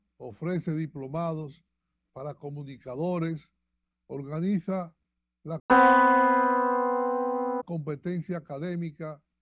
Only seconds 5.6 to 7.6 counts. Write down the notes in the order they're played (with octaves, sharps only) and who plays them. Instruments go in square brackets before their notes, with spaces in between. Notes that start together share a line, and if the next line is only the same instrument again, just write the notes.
[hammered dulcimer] B3 C4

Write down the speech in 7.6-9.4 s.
competencia académica